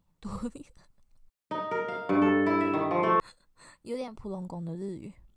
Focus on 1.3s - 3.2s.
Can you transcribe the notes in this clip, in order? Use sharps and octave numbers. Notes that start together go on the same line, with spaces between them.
D#4
A#4
F5
G2
A4
E4
E5
D#3
F3
A3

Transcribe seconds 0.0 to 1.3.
多里，